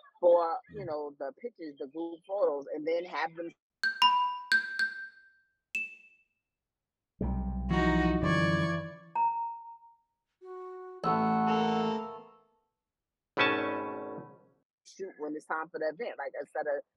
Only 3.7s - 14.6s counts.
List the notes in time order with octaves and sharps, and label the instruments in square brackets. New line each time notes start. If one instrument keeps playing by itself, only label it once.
[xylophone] G6
B5
G6
G6
E7
[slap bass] B1 C3 G3
[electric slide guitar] E3 F3 A#5 [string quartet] D#4 F#4
[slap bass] F#2 D3 F3 [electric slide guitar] E3 [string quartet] D5 C#6 G#6
[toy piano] A#5
[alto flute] F#4
[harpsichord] A1 [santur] A3 B3 E6 [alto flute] F#5
[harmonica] A#3 A4 A#4
[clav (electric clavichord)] G#1 B2 A3 C#4 G#5 A5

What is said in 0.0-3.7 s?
for you know the pictures, the group photos, and then have them